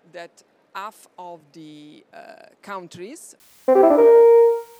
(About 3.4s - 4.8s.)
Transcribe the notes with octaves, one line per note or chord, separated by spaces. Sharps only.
C4
G4
E4
D4
A#4